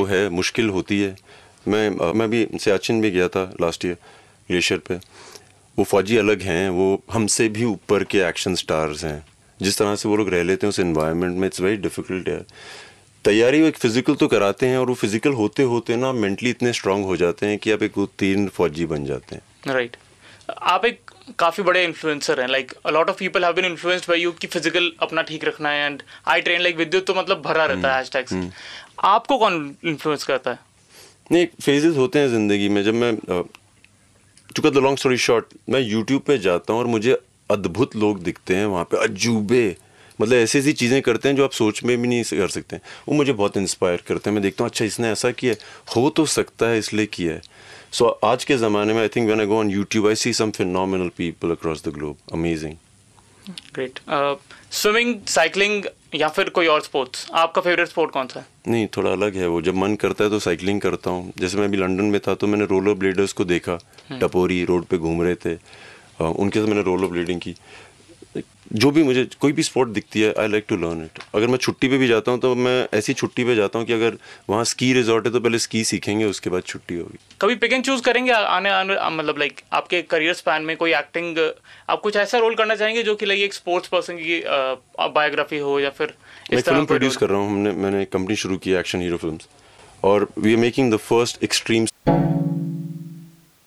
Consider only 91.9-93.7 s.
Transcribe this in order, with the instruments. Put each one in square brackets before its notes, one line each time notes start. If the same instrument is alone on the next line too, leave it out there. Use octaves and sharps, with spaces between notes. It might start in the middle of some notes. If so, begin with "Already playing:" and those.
[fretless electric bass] D3 E3 F#3 C#4